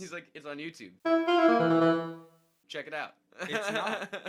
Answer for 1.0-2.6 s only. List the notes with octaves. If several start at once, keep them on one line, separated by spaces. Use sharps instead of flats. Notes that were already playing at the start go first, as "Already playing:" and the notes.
E4
F4
E4
A#3
E3
E3
E3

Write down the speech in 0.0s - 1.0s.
He's like, it's on YouTube.